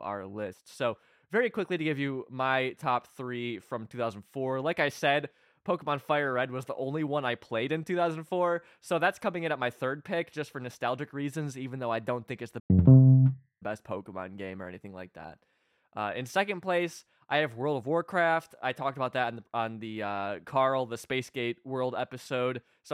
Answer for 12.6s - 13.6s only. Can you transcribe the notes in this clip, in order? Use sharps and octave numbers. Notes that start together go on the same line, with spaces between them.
F#2
F2
C3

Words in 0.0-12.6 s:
our list. So very quickly to give you my top three from 2004. Like I said, Pokemon Fire Red was the only one I played in 2004, so that's coming in at my third pick just for nostalgic reasons, even though I don't think it's the